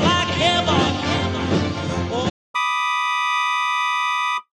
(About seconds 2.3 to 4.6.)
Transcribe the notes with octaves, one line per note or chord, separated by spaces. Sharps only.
B5 D6 D#6